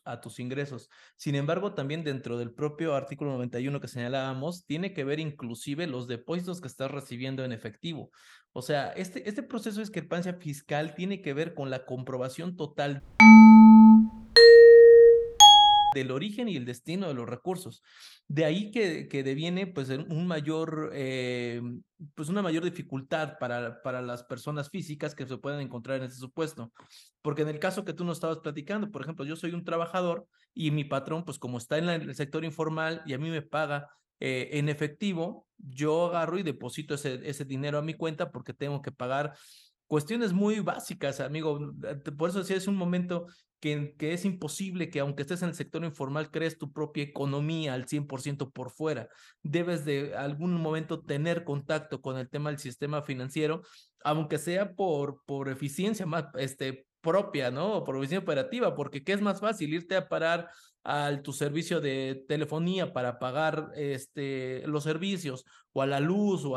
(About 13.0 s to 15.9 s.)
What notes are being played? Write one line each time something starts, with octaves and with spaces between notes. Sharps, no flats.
A3
A#4
G#5